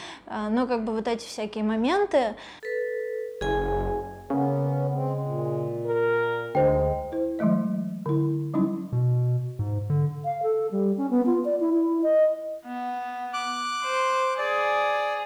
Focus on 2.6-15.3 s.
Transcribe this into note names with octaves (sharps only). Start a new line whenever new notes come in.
A4 B4
F#1 G#4 G#5
C#3 A#3 B3 C#4
G#3 C4
A#2
A#4
D2 G#3 D#4 C5 G5
E4 C5
E3 F#3 G#3 A3 D#5
D3 E4
F#3 G3 C#4 D#4 E4
B2
G#2
D3
F5
A4
G3
C#4
B3
F4
D5
E4
E4
D#5
B3
D6 F#6
C5
G#4 D5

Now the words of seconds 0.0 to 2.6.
а, ну, как бы вот эти всякие моменты,